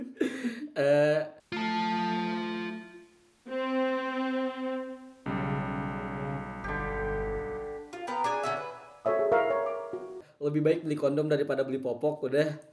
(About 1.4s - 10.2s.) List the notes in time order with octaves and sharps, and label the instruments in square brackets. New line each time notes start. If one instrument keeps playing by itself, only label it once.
[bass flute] A3 [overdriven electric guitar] F4 A5
[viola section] C4
[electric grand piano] B1 G3 [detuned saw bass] C#3
[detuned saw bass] G1 [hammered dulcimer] D3 G4
[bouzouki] F4
B3 A#4 G5
D4 G#4 G#5
D3 C#4 E5
B4
[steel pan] F#4 A4 C5 C#5 E5 D#6
G#4
E4 A#4 E5 F5 C#6
C#5
D6
F#4